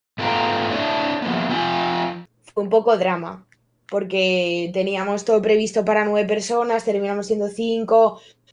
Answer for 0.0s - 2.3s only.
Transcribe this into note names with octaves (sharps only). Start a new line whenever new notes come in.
G#2 A3 B3 F4 G5 A#5
D4 E4 C#5
F3 A#3 B3
F3 F4 G5 G#5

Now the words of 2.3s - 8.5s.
fue un poco drama, porque teníamos todo previsto para nueve personas, terminamos siendo cinco,